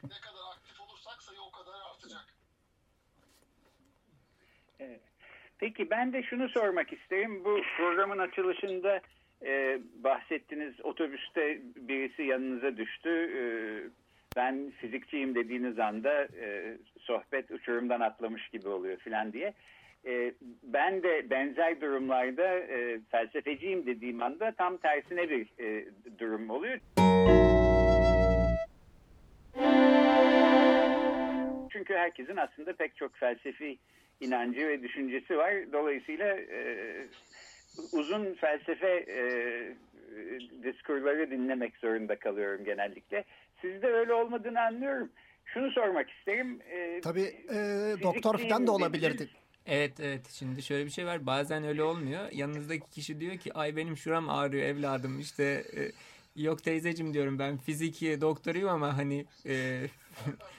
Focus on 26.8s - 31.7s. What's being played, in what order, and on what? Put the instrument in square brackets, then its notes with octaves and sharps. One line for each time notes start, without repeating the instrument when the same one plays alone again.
[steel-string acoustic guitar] F#2 A#4
[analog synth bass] A#1 [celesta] D#4 F#4 C6 [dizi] E5
[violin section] C4 D4 E4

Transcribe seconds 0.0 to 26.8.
kadar aktif olursak sayı o kadar artacak. Evet. Peki ben de şunu sormak isterim. Bu programın açılışında e, bahsettiniz otobüste birisi yanınıza düştü. E, ben fizikçiyim dediğiniz anda e, sohbet uçurumdan atlamış gibi oluyor filan diye. E, ben de benzer durumlarda e, felsefeciyim dediğim anda tam tersine bir e, durum oluyor.